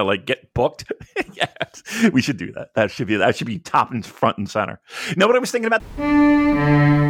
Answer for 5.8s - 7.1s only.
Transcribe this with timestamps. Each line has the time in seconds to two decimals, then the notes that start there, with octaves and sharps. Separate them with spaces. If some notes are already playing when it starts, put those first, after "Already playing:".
5.99 D4
6.55 D3